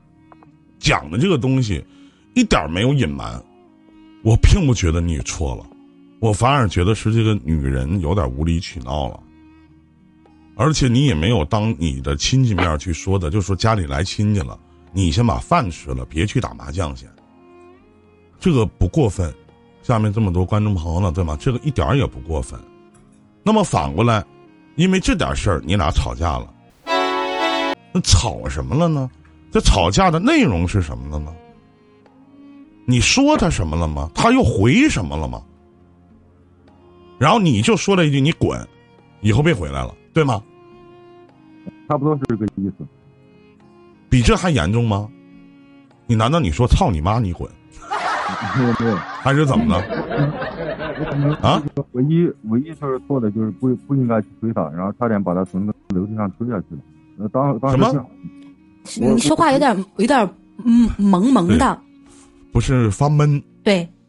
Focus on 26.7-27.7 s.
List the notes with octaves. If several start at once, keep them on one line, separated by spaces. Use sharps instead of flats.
C#4 E4 F#4 A4 E5
E4 E5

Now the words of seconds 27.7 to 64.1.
那吵什么了呢？这吵架的内容是什么了呢？你说他什么了吗？他又回什么了吗？然后你就说了一句：“你滚，以后别回来了，对吗差不多是这个意思。？”比这还严重吗？你难道你说“操你妈，你滚没有没有，”还是怎么的？啊？唯一唯一就是错的就是不不应该去推他，然后差点把他从那个楼梯上推下去了。呃，当当时什么你说话有点有点嗯萌萌的，不是发闷？对。